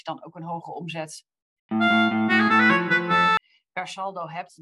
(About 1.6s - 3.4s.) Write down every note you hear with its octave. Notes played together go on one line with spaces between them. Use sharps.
A2
F5
A2
A2
A2 F#4
G#4
A2 A4
B4
F3 C#5
F3 B4
F2 A4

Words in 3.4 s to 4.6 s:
per saldo hebt.